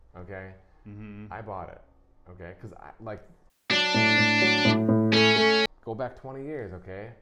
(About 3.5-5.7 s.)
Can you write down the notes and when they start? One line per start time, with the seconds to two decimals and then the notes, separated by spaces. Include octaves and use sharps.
3.71 F#3 D4
3.94 A2
4.18 A2
4.42 F#3
4.65 A2
4.89 A2
5.13 A3 C#4
5.36 A3